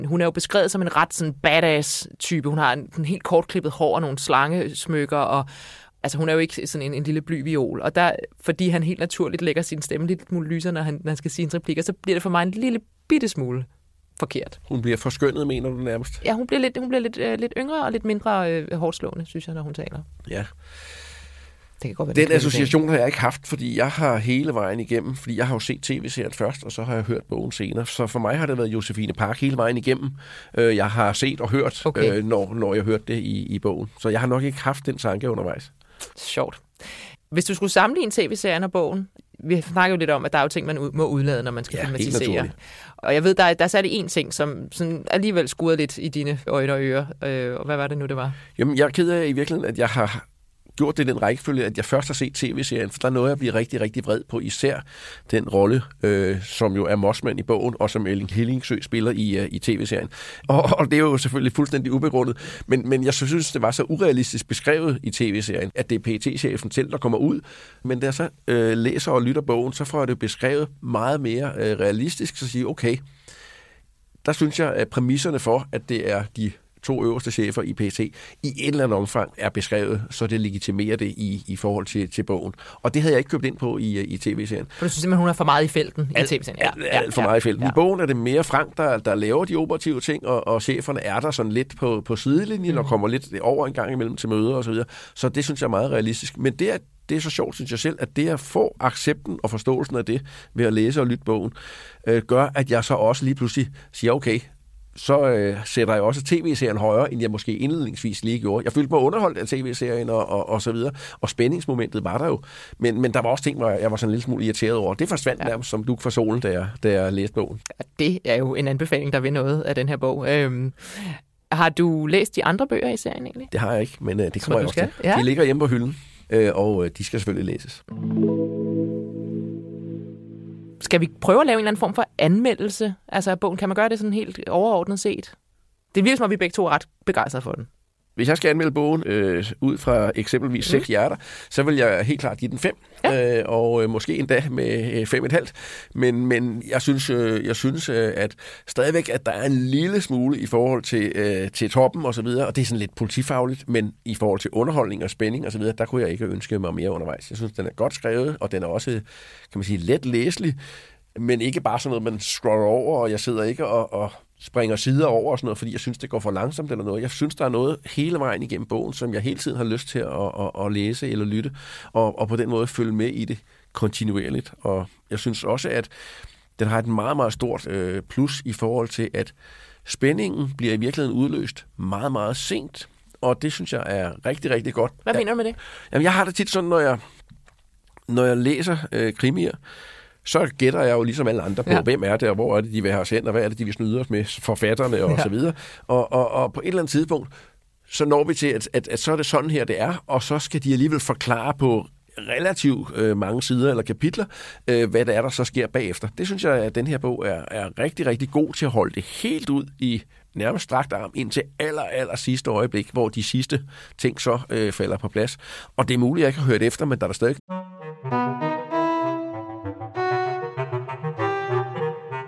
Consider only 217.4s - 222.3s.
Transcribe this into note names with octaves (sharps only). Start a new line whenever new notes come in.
F#3
D#3
C3
B2 B3
C3
D#3 D#4
E3
D#3 E4
C3
A2
A2
G2
A2
B2 F#4
B2
C3
D#3
C3
B2
C3
D#3
A2 G4
B2
E3
D#3
C3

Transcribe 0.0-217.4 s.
hun er jo beskrevet som en ret sådan badass-type. Hun har en, en helt kortklippet hår og nogle slangesmykker, og altså hun er jo ikke sådan en, en lille blyviol. Og der, fordi han helt naturligt lægger sin stemme lidt smule lyser, når han, når han skal sige en replikker, så bliver det for mig en lille bitte smule forkert. Hun bliver forskønnet, mener du nærmest? Ja, hun bliver lidt, hun bliver lidt, øh, lidt yngre og lidt mindre øh, hårdt slående, synes jeg, når hun taler. Ja. Det kan godt være, Den association har jeg ikke haft, fordi jeg har hele vejen igennem, fordi jeg har jo set tv-serien først, og så har jeg hørt bogen senere. Så for mig har det været Josefine Park hele vejen igennem. Øh, jeg har set og hørt, Okay. øh, når, når jeg hørte det i, i bogen. Så jeg har nok ikke haft den tanke undervejs. Sjovt. Hvis du skulle sammenligne tv-serien og bogen, vi snakker jo lidt om, at der er jo ting, man må udlade, når man skal Ja, filmatisere. Og jeg ved, der er, der er særlig en ting, som sådan alligevel skurede lidt i dine øjne og ører. Øh, og hvad var det nu, det var? Jamen, jeg er ked af i virkeligheden, at jeg har gjort det i den rækkefølge, at jeg først har set tv-serien, for der noget jeg bliver rigtig, rigtig vred på især den rolle, øh, som jo er Mossman i bogen, og som Ellen Hillingsø spiller i, øh, i tv-serien. Og, og det er jo selvfølgelig fuldstændig ubegrundet, men, men jeg synes, det var så urealistisk beskrevet i tv-serien, at det er pt chefen selv, der kommer ud. Men da jeg så øh, læser og lytter bogen, så får jeg det beskrevet meget mere øh, realistisk, så siger okay, der synes jeg, at præmisserne for, at det er de to øverste chefer i PT, i et eller andet omfang er beskrevet, så det legitimerer det i, i forhold til, til bogen. Og det havde jeg ikke købt ind på i, i tv-serien. For du synes simpelthen, hun er for meget i felten Alt- i tv-serien. Alt, alt for meget i felten. I bogen er det mere Frank, der, der laver de operative ting, og, og cheferne er der sådan lidt på, på sidelinjen mm. og kommer lidt over en gang imellem til møder osv. Så, videre. så det synes jeg er meget realistisk. Men det er, det er så sjovt, synes jeg selv, at det at få accepten og forståelsen af det ved at læse og lytte bogen, øh, gør, at jeg så også lige pludselig siger, okay, så øh, sætter jeg også tv-serien højere, end jeg måske indledningsvis lige gjorde. Jeg følte mig underholdt af tv-serien og, og, og så videre, og spændingsmomentet var der jo. Men, men der var også ting, hvor jeg var sådan en lille smule irriteret over. Det forsvandt ja. nærmest som duk for solen, da jeg, da jeg læste bogen. Det er jo en anbefaling, der vil noget af den her bog. Øhm, har du læst de andre bøger i serien egentlig? Det har jeg ikke, men øh, det kommer jeg også skal. til. Ja. De ligger hjemme på hylden, øh, og øh, de skal selvfølgelig læses. Skal vi prøve at lave en eller anden form for anmeldelse altså af bogen? Kan man gøre det sådan helt overordnet set? Det virker som om, vi begge to er ret begejstrede for den. Hvis jeg skal anmelde bogen øh, ud fra eksempelvis seks hjerter, så vil jeg helt klart give den fem, ja. øh, og øh, måske endda med øh, fem et halvt. Men, men jeg synes, øh, jeg synes øh, at stadigvæk, at der er en lille smule i forhold til, øh, til toppen og så videre, og det er sådan lidt politifagligt, men i forhold til underholdning og spænding og så videre, der kunne jeg ikke ønske mig mere undervejs. Jeg synes, den er godt skrevet, og den er også, kan man sige, let læselig, men ikke bare sådan noget, man scroller over, og jeg sidder ikke og, og springer sider over og sådan noget, fordi jeg synes, det går for langsomt eller noget. Jeg synes, der er noget hele vejen igennem bogen, som jeg hele tiden har lyst til at, at, at læse eller lytte, og, og på den måde følge med i det kontinuerligt. Og jeg synes også, at den har et meget, meget stort øh, plus i forhold til, at spændingen bliver i virkeligheden udløst meget, meget sent, og det synes jeg er rigtig, rigtig godt. Hvad mener du med det? Jamen, jeg har det tit sådan, når jeg, når jeg læser øh, krimier, så gætter jeg jo ligesom alle andre på, Ja. hvem er det, og hvor er det, de vil have os hen, og hvad er det, de vil snyde os med, forfatterne og Ja. ja. så videre. Og, og, og på et eller andet tidspunkt, så når vi til, at, at, at så er det sådan her, det er, og så skal de alligevel forklare på relativt øh, mange sider eller kapitler, øh, hvad det er, der så sker bagefter. Det synes jeg, at den her bog er, er rigtig, rigtig god til at holde det helt ud i nærmest strakt arm indtil aller, aller sidste øjeblik, hvor de sidste ting så øh, falder på plads. Og det er muligt, at jeg ikke har hørt efter, men der er der stadig